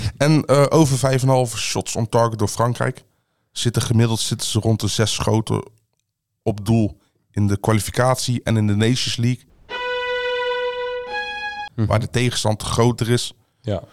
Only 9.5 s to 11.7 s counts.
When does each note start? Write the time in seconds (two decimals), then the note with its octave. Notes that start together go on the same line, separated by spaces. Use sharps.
9.70 B4
11.10 G#5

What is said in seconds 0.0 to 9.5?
en eh, over 5,5 shots on target door Frankrijk. Zitten gemiddeld zitten ze rond de zes schoten op doel in de kwalificatie en in de Nations League.